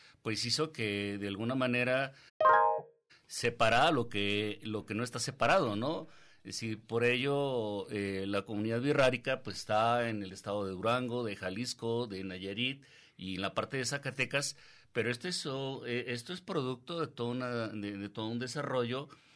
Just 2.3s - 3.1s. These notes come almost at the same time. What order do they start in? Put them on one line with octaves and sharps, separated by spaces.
D#5 C5 A#4 G#5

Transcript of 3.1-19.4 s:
separara lo que, lo que no está separado, ¿no? Es decir, por ello eh, la comunidad birrárica pues está en el estado de Durango, de Jalisco, de Nayarit y en la parte de Zacatecas, pero esto es, eh, esto es producto de todo, una, de todo un desarrollo